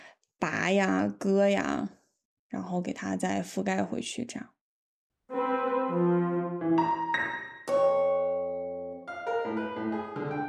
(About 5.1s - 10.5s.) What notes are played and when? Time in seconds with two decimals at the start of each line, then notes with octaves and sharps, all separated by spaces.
5.32 C4 B4
5.90 F3
6.61 E3
6.78 A#5
7.14 A#6
7.68 F2 C#5
9.08 F5
9.27 A#4
9.45 A2
9.57 B4
9.76 A2
9.92 G#4
10.16 D3
10.31 G5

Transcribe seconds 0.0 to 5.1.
拔呀、割呀，然后给它再覆盖回去，这样。